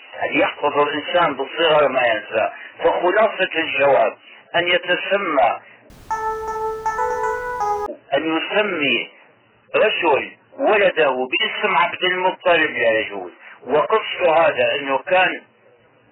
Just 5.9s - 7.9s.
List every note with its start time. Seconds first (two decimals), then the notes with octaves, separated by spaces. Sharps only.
6.11 A4
6.48 A4
6.86 A4
6.98 B4
7.10 A4
7.23 B4
7.60 G#4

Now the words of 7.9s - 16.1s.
أن يسمي رجل ولده باسم عبد المطلب لا يجوز وقص هذا أنه كان